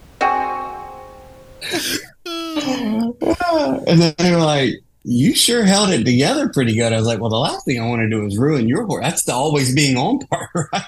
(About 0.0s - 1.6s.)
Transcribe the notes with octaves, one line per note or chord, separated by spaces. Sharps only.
C4 F#4 G#4